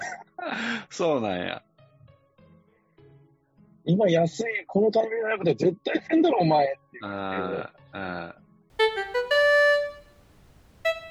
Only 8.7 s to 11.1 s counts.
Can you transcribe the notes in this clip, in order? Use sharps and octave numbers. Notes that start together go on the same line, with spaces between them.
A4
G4
B4
D5
E5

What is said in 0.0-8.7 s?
そうなんや。今安い、このタイミングじゃなくて絶対せんだろ、お前ってうん。言うん。って、